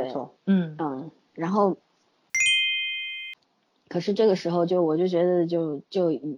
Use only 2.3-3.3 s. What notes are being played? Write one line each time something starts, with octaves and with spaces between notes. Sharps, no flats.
C7
D#7
G7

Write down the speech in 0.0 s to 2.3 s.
没错，嗯嗯。然后，